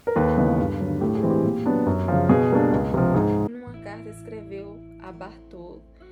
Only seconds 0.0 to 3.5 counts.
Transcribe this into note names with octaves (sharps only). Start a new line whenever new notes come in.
A#4
D#2 A4 B4
C#3 E3 G#3 B3
G2
D3 F#3
A2 G4 A4
G#4
E3 G#3 C4
G4
A#2
F#3 B3 D4
F#2
C#3 F3
B2 G#4
G3 A#3 D4
C#2
C3 F3
G#2 G#4